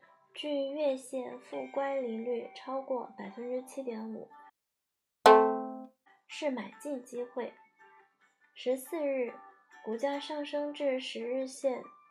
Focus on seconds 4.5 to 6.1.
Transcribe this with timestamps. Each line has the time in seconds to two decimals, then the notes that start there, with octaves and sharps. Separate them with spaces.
5.26 A3 C4